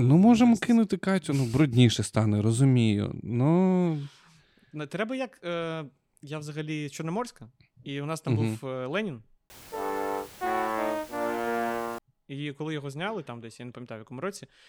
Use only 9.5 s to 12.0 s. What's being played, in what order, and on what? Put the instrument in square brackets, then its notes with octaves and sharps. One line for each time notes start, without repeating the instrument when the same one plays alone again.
[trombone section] G2 [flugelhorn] A4
[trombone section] A2 [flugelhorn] F#4
[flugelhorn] D#4
[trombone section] A#2 [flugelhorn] D4
[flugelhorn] A#3